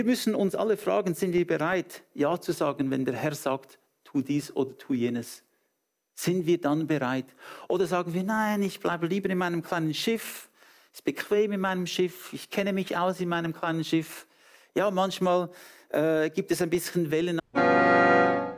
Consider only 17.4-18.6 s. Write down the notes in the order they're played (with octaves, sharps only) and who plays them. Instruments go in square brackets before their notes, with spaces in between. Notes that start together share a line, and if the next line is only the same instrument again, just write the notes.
[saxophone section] G2 B2 F3 B3 C#4